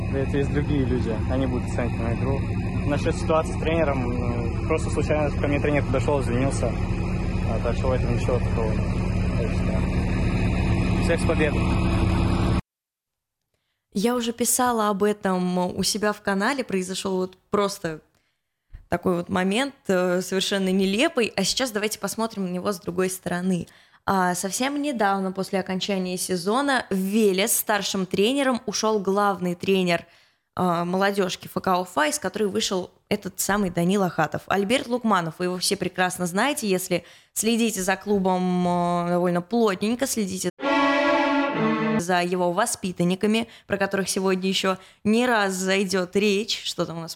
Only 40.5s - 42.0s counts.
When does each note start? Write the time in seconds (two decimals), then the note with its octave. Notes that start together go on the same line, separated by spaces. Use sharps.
40.62 C#4 D4 E4
41.53 D#3 A3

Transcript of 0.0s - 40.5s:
это есть другие люди, они будут оценить мою игру. Насчет ситуации с тренером, ну, просто случайно ко мне тренер подошел, извинился, а так что в этом ничего такого нет. Всех с победой! Я уже писала об этом у себя в канале, произошел вот просто такой вот момент э, совершенно нелепый, а сейчас давайте посмотрим на него с другой стороны. А совсем недавно, после окончания сезона, в Велес старшим тренером ушел главный тренер– молодежки ФК Уфа, из которой вышел этот самый Данил Ахатов. Альберт Лукманов, вы его все прекрасно знаете, если следите за клубом э, довольно плотненько, следите